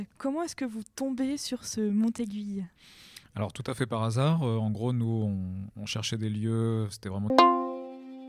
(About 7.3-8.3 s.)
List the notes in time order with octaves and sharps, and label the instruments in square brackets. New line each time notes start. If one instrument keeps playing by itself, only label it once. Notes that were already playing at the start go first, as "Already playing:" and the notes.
Already playing: [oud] C4
[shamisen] F4